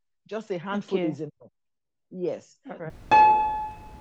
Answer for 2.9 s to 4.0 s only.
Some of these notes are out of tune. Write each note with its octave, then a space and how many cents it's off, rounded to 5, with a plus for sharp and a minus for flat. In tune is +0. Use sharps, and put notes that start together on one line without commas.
A5 -45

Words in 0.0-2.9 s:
Just a handful Okay. is enough. Yes, All right.